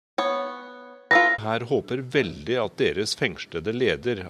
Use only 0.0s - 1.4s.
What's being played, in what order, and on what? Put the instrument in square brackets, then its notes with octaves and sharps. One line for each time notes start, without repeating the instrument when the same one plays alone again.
[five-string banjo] B3 C#5
[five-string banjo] F4 A4 B4 [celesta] A#6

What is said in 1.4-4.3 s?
her håper veldig at deres fengslede leder,